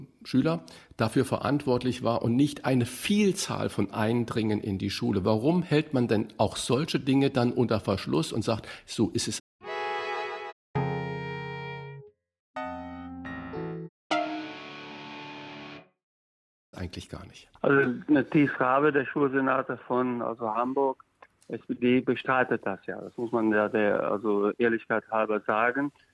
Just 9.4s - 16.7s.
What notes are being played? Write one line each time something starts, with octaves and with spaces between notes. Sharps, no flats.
F#4 G#4 A4 B4 E5 G#5
F2 C#3 G#4 A#4 A5
E2 F3 C4 D#5 F#5 A5
A1 A#6
E3 F#4 A4
D3 F#3 D#4 E5 F5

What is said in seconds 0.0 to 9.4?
Schüler dafür verantwortlich war und nicht eine Vielzahl von Eindringen in die Schule. Warum hält man denn auch solche Dinge dann unter Verschluss und sagt, so ist es